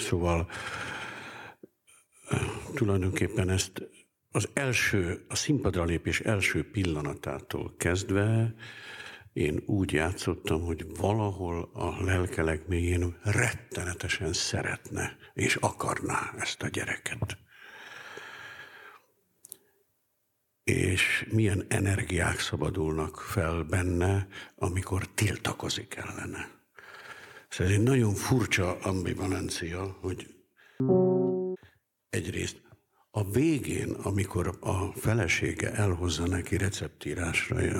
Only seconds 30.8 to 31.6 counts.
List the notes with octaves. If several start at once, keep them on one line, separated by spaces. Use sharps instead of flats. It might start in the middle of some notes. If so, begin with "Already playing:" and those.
Already playing: C3
F#3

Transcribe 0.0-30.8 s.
Szóval tulajdonképpen ezt az első, a színpadra lépés első pillanatától kezdve én úgy játszottam, hogy valahol a lelkelek mélyén rettenetesen szeretne és akarná ezt a gyereket. És milyen energiák szabadulnak fel benne, amikor tiltakozik ellene. Szóval ez egy nagyon furcsa ambivalencia, hogy